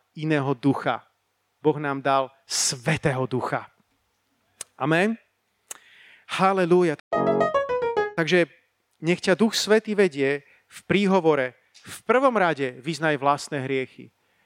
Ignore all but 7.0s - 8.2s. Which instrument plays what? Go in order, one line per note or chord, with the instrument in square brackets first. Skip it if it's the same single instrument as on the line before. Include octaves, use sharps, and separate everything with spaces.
[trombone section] C#3 F#3 A#3 E4 G#4 [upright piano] D#5
[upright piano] E5
D#5
C#5
B4
A#4
G#4